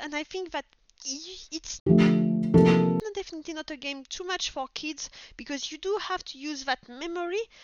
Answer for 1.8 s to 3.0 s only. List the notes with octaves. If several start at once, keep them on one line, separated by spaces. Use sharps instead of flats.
D3 F3 A3 G4
C3 F3 A#3 A4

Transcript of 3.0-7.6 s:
not definitely not a game too much for kids because you do have to use that memory